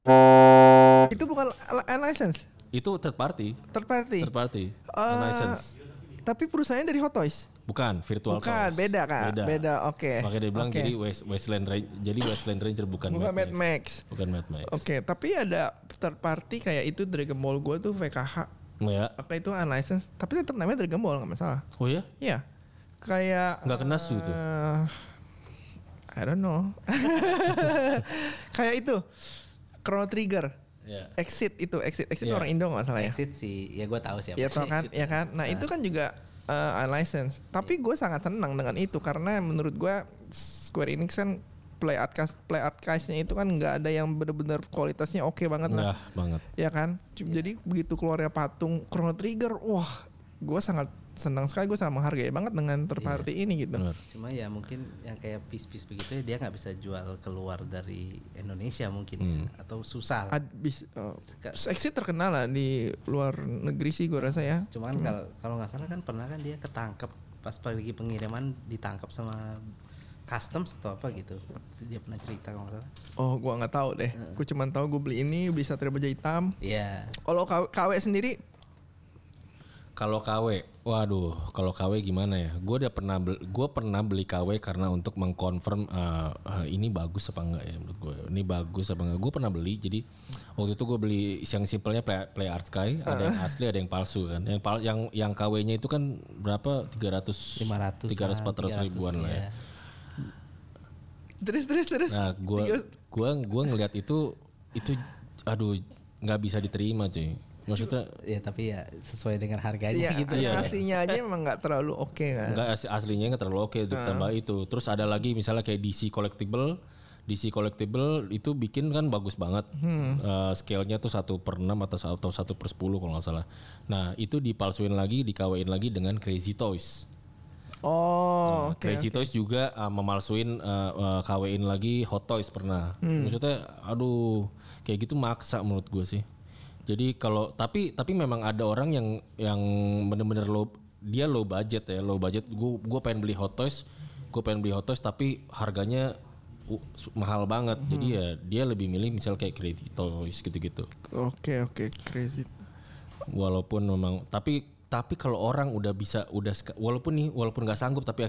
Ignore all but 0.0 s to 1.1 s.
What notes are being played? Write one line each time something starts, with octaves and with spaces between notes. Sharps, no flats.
C3